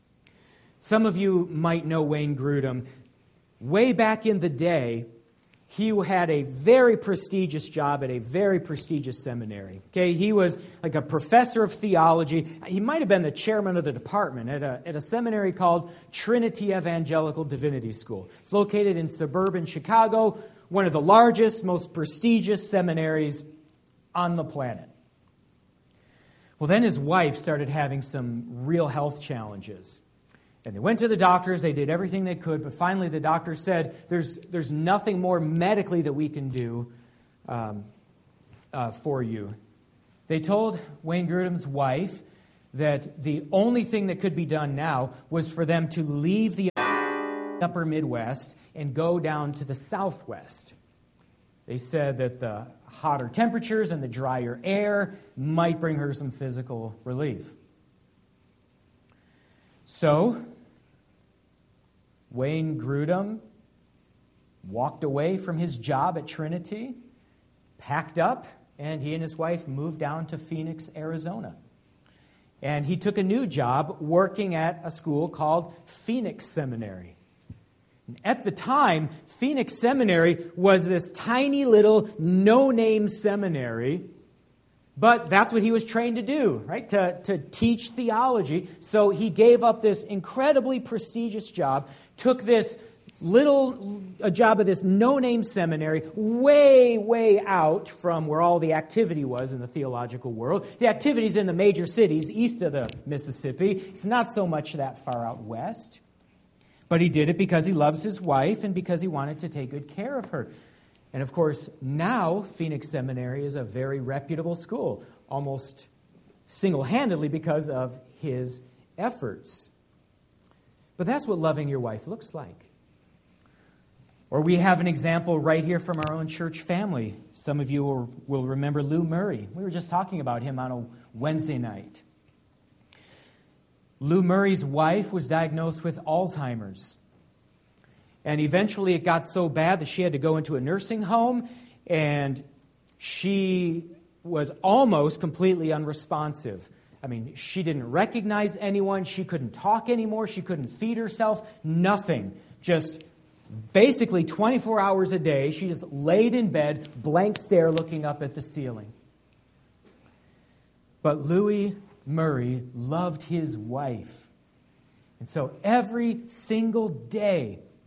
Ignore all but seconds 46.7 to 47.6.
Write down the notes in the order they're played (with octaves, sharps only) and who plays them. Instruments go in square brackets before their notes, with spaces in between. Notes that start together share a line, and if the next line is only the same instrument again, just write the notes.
[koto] G#3 D4 F#4 G4 B4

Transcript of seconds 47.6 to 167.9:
upper Midwest and go down to the Southwest. They said that the hotter temperatures and the drier air might bring her some physical relief. So Wayne Grudem walked away from his job at Trinity, packed up, and he and his wife moved down to Phoenix, Arizona. And he took a new job working at a school called Phoenix Seminary. At the time, Phoenix Seminary was this tiny little no name seminary but that's what he was trained to do, right? To, to teach theology. So he gave up this incredibly prestigious job, took this little a job at this no-name seminary way way out from where all the activity was in the theological world the activities in the major cities east of the mississippi it's not so much that far out west but he did it because he loves his wife and because he wanted to take good care of her and of course, now Phoenix Seminary is a very reputable school, almost single handedly because of his efforts. But that's what loving your wife looks like. Or we have an example right here from our own church family. Some of you will, remember Lou Murray. We were just talking about him on a Wednesday night. Lou Murray's wife was diagnosed with Alzheimer's. And eventually it got so bad that she had to go into a nursing home, and she was almost completely unresponsive. I mean, she didn't recognize anyone. She couldn't talk anymore. She couldn't feed herself. Nothing. Just basically 24 hours a day, she just laid in bed, blank stare, looking up at the ceiling. But Louis Murray loved his wife. And so every single day,